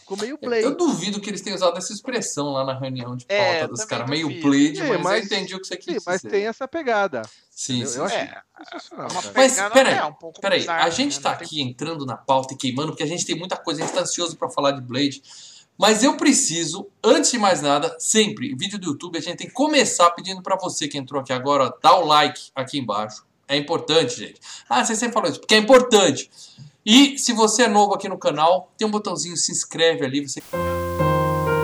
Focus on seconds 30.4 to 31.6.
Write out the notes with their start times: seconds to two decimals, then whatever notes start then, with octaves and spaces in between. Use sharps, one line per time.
30.53 F2 C5
30.99 D#3 C5
31.47 A#4